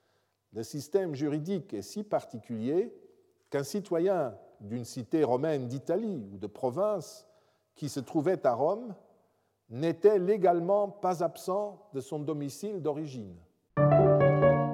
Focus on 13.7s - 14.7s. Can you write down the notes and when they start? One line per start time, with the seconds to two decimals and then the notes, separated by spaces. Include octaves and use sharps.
13.77 D3 D5
13.91 E5
13.99 G3
14.06 D5
14.20 D3 C#5
14.42 A#3 C#5